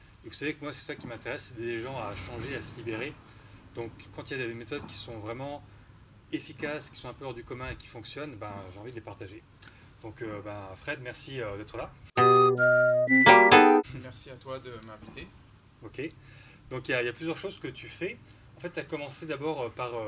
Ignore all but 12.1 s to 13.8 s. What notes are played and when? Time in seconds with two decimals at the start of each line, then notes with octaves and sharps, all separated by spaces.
12.17 B2 G4 D#6
12.58 D#5 F6
13.09 C4 B6
13.26 G3 A#3 F#4
13.51 B3 D#4 G#4 A4 G5